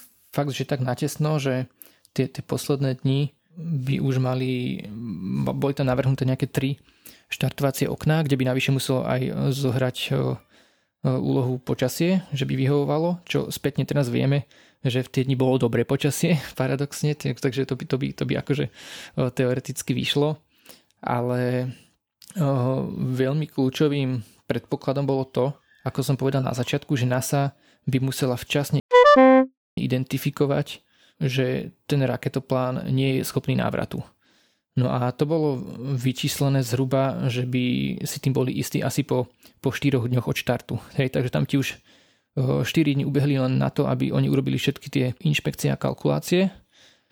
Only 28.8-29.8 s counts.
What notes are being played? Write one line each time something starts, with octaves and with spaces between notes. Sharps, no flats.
B4
D5
C4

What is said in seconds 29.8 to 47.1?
identifikovať, že ten raketoplán nie je schopný návratu. No a to bolo vyčíslené zhruba, že by si tým boli istí asi po, po 4 dňoch od štartu. Hej, takže tam ti už 4 dní ubehli len na to, aby oni urobili všetky tie inšpekcie a kalkulácie